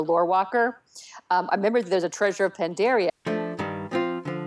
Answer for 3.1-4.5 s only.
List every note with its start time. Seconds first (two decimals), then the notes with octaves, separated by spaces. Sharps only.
3.26 F3 A3 D4
3.59 G2 D#3 G3
3.91 F3 C4 F4
4.25 D3 F3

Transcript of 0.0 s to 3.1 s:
lore walker. Um, I remember there's a treasure of Pandaria